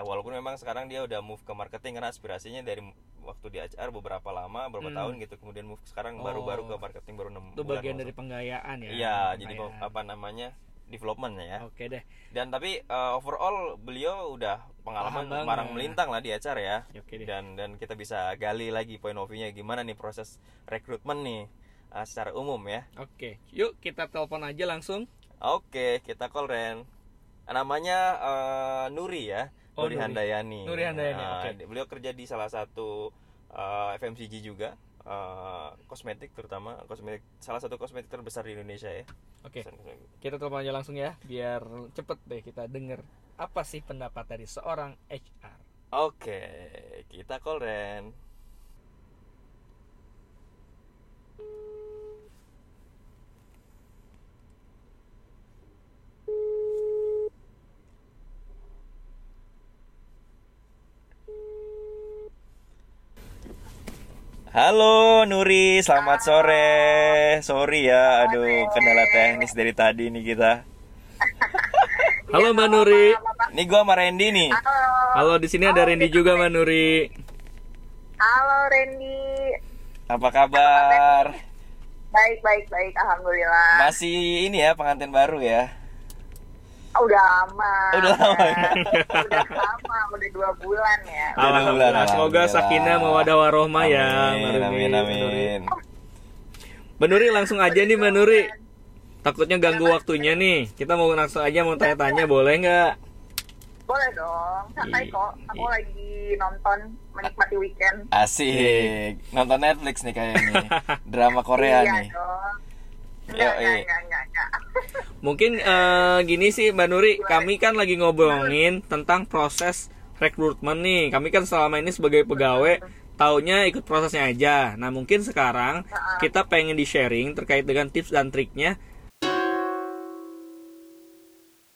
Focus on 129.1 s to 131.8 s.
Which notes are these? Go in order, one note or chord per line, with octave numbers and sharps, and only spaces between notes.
E4 F#4 C5 C#5